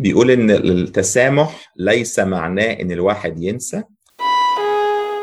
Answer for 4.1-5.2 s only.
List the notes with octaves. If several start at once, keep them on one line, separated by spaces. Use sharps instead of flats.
B5
G#4